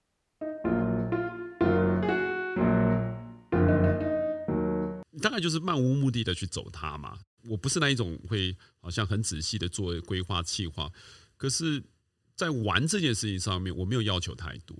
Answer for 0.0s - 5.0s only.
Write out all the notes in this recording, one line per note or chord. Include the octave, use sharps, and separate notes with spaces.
D#4
A#1 A#2 F#3 F4
F4
F#1 F#2 D#3 F#3 F4
G#4
F#4
A#1 A#2 F#3
F#1 F2 D3 F4
D#4
D#4
D#4
D#2 D#3 F#3